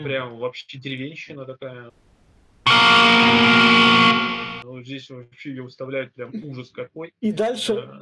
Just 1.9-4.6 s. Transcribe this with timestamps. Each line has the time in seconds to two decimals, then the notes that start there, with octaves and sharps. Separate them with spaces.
2.67 B2 A#3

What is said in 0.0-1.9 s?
прям вообще деревенщина такая.